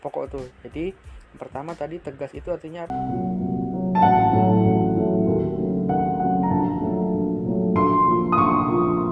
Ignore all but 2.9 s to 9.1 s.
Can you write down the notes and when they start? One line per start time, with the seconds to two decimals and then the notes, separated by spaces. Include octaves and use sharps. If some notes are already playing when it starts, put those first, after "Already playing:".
Already playing: C2 F#5
3.09 A#2 F#3
3.40 C2
3.71 A#2 F#3
3.95 A5
4.02 A1 F#5
4.33 A2 F#3 A3
4.65 A1
4.96 A2 F#3 A3
5.27 D#2
5.58 C#3 F#3 A3
5.89 D#2 F#5
6.19 C#3 F#3 A3 F#5
6.43 A#5
6.50 A#1 A5
6.81 A#2 F#3 A3
7.13 A#1
7.45 A#2 F#3 A3
7.75 A#1 C6
8.07 A#2 F3
8.32 D#6
8.37 A#1 C#6
8.68 A#2 F3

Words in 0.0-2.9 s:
pokok tuh. Jadi pertama tadi tegas itu artinya